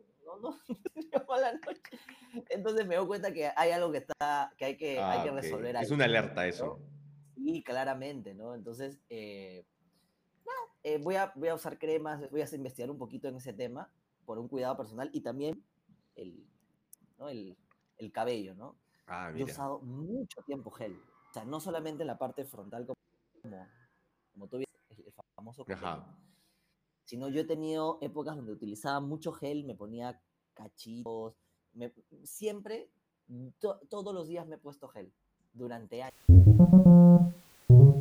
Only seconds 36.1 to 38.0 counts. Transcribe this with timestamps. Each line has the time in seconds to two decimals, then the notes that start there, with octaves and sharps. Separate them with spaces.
36.29 F2
36.33 F#2
36.46 G#2
36.59 F3
36.73 F#3
36.85 F3
37.70 B2
37.80 C#3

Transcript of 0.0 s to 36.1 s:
no, no, mala noche. Entonces me doy cuenta que hay algo que está, que hay que, hay ah, que resolver Es una alerta eso. Sí, claramente, ¿no? Entonces, eh, eh, voy, a, voy a usar cremas, voy a investigar un poquito en ese tema por un cuidado personal y también el, el, cabello, ¿no? Ah, Yo he usado mucho tiempo gel. O sea, no solamente en la parte frontal como, como tú dices, el famoso sino yo he tenido épocas donde utilizaba mucho gel, me ponía cachitos, siempre, todos los días me he puesto gel, durante años.